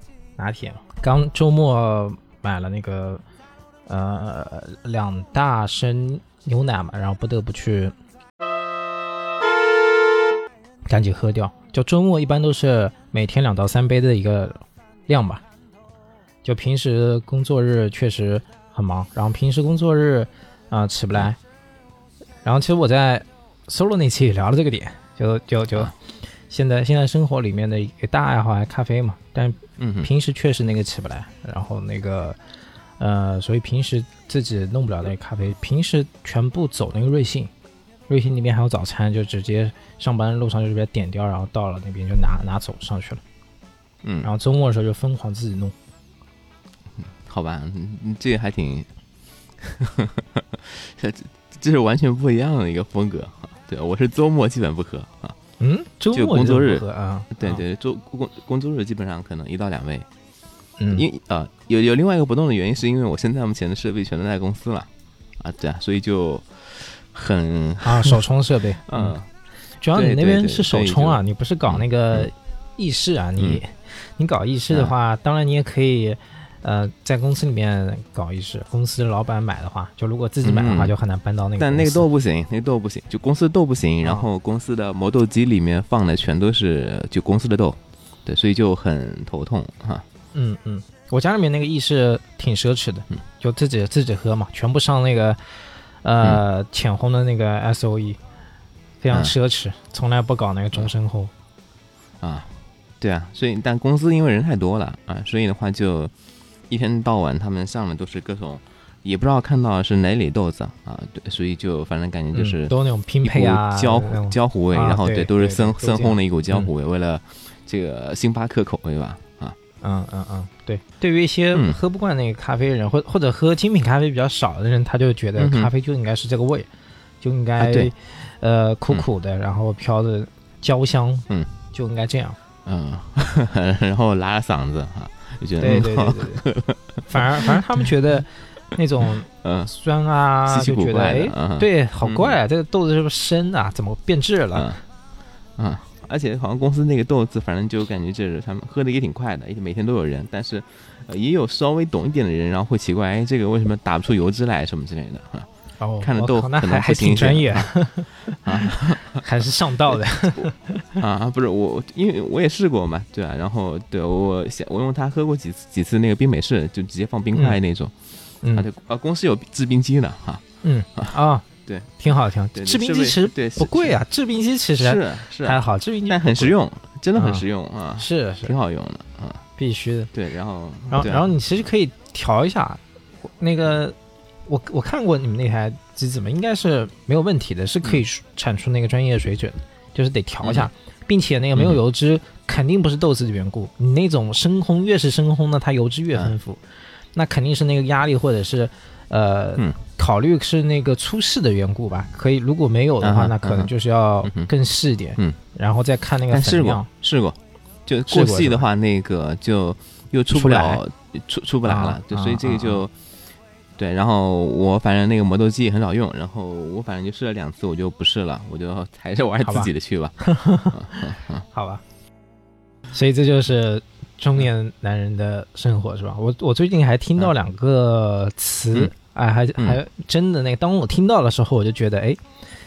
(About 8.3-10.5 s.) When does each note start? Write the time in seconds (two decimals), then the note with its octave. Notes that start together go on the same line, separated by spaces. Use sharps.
8.40 F3 D#5 E5
9.41 F4 A4 A#4 A5